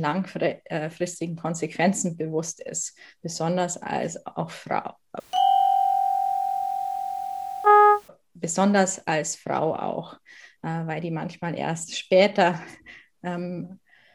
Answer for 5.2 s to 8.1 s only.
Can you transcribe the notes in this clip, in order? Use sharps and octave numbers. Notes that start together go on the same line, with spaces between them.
F#5 G5
G#4